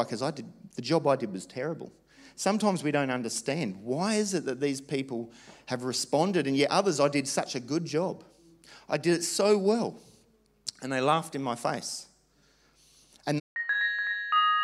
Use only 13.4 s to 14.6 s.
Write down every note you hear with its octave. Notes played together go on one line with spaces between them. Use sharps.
A#6
G#6
A#6
G#6
A#6
D#6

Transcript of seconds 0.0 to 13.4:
because I did, the job I did was terrible. Sometimes we don't understand. Why is it that these people have responded and yet others I did such a good job? I did it so well. And they laughed in my face. And